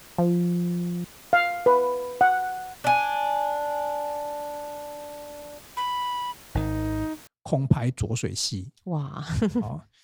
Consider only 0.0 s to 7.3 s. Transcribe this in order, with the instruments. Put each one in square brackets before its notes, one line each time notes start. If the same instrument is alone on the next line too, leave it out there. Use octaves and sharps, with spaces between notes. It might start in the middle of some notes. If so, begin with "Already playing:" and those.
[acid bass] F3
[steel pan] F5
B4
F#5
[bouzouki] D4 G#5
[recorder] B5
[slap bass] G#1 D#3 [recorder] D#4